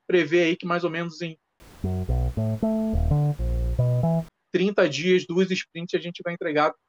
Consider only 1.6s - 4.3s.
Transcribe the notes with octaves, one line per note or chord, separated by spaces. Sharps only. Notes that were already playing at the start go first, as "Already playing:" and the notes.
F#2
B1
A2
A3
D#1
D3
A#1
B2
E3